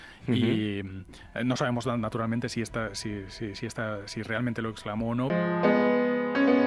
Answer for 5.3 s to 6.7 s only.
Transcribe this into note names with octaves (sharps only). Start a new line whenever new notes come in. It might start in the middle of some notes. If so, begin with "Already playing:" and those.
Already playing: F3 G#3
G#3 B3
C#4
B3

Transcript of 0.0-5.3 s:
y eh, no sabemos naturalmente si, esta, si, si, si, esta, si realmente lo exclamó o no,